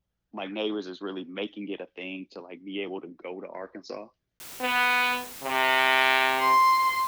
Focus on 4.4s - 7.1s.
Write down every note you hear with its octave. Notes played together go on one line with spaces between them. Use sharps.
B3
C3
C6